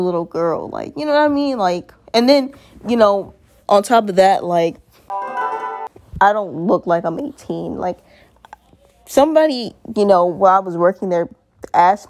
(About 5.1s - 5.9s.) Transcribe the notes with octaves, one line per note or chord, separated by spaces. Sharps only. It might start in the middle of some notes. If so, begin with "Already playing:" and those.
Already playing: G3
C5
B3
A4 B4
G3 A4
B4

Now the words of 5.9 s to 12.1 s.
I don't look like I'm 18. Like, somebody, you know, while I was working there asked